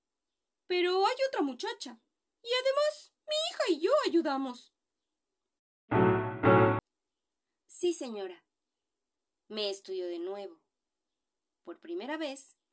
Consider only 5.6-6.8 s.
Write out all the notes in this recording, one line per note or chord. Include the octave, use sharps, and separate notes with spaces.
B1 A2 F#3 A3
B1 A2 F#3 C#4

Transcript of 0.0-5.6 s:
Pero hay otra muchacha. Y además, mi hija y yo ayudamos.